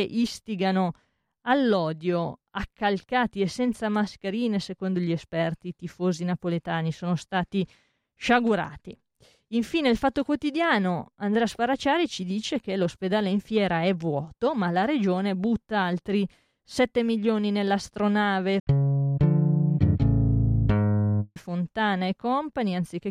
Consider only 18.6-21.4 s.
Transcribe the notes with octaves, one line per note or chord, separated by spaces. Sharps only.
C#3
D3 F3
F2 G#2 D3
A1 A2 C#3
G#2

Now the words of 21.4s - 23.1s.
Fontana e Company, anziché